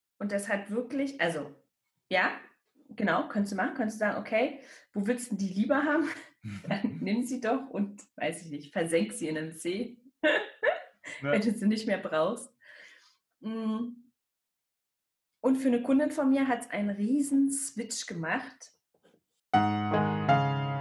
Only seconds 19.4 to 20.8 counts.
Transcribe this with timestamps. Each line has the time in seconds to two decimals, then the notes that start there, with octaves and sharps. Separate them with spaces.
19.54 G#2 F#5
19.91 D#3 G#3
20.28 C#3 F5